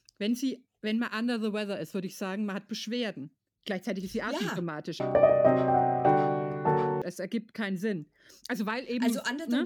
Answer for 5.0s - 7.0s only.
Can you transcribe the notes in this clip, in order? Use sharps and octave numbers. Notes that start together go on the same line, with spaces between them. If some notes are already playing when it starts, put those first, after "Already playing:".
Already playing: C3 G3 D4 F#4 D#5
D5
D#5
D5
C3 F#3 C4 D#5
G5
F#5
D3 G3 D4 F#4 G5
D3 F#3 A#3 F#4 A5